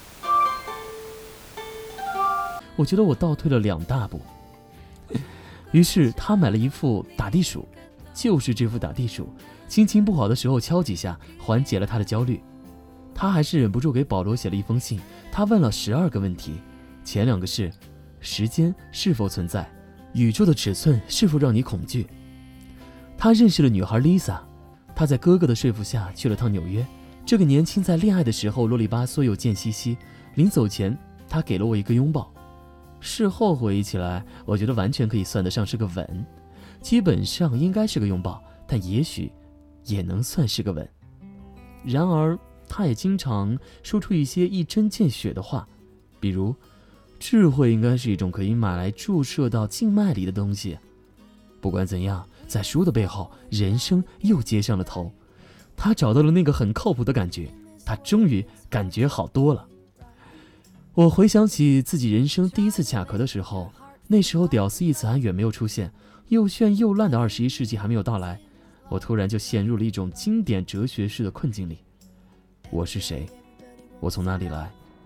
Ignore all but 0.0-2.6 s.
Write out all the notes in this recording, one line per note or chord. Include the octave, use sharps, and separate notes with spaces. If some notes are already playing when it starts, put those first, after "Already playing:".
F4 C5 D5 D6
D6
C5 C6
A4 A5
A4 A5
A5
G5
F5
G4 G5
F5